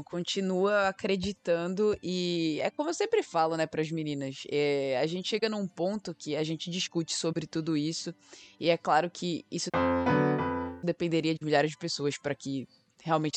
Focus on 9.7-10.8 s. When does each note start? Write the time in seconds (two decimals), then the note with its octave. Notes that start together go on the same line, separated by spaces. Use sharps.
9.74 F2 C5
10.06 D3 F#3 B3 B4
10.38 F2 B4